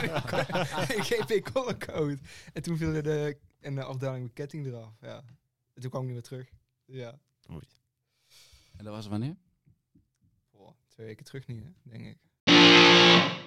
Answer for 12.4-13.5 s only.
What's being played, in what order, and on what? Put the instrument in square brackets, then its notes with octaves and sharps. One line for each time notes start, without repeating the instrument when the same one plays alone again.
[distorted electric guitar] F3 D4